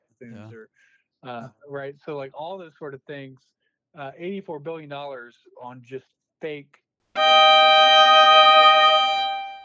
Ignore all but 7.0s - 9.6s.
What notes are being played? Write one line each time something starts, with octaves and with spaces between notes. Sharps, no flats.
D#5 G5